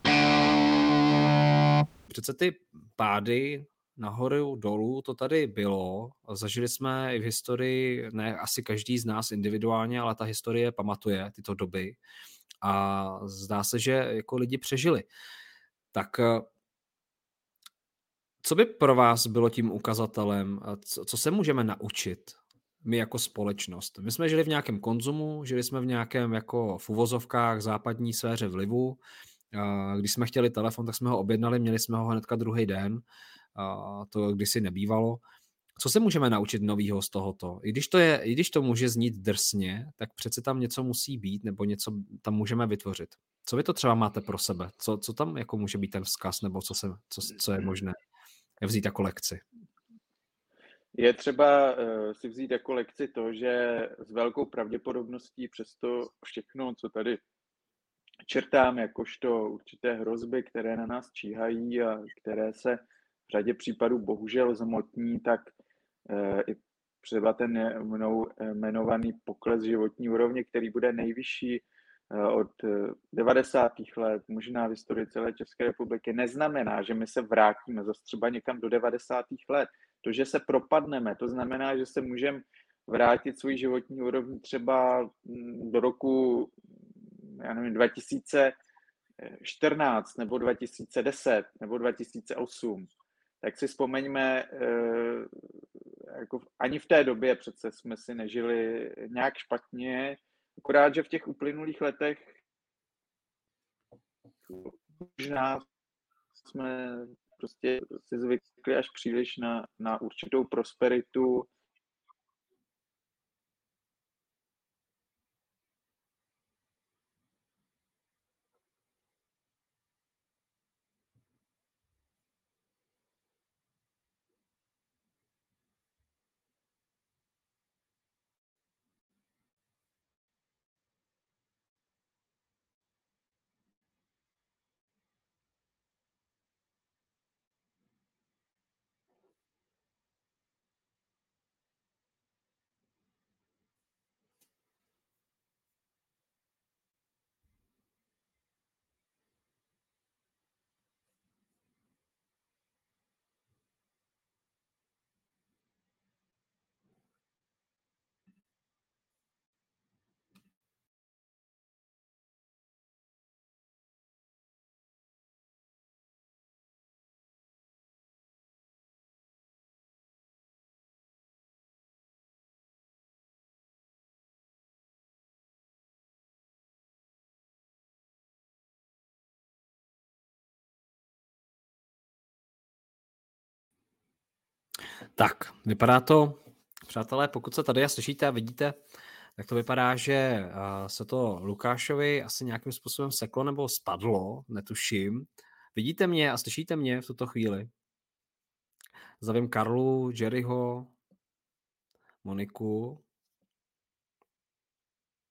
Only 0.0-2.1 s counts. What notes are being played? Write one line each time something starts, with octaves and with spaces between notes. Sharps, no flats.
D2 D3